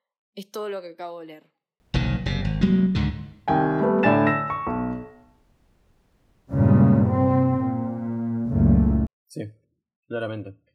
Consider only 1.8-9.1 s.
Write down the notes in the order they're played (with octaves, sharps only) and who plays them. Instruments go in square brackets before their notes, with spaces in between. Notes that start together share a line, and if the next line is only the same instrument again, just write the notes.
[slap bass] F1 B1 A#2 D#3
F#1 C3
G#1
C2 F#3 G#3 A#3
C#2 G#2 D3 D#3
[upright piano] C2 D#3 G5 G#5
G3 A3 B3
A2 D3 D5 G#5 A6 E7
E6 A#6 E7
C#6
B1
[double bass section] E2 G2 A#2 C#3 G3 G#3
C3 C4
A#2
F#1 C#2 A#2 A3